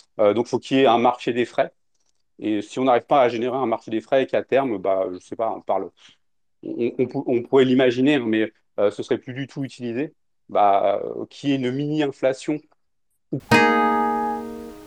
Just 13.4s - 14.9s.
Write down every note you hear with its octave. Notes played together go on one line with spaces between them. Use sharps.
A#3 D#4 G#4 G#5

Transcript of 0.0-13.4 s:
donc il faut qu'il y ait un marché des frais. Et si on n'arrive pas à générer un marché des frais et qu'à terme, bah, je sais pas, on parle, on, on pou- on pourrait l'imaginer, hein, mais euh, ce serait plus du tout utilisé, bah, qu'il y ait une mini-inflation ou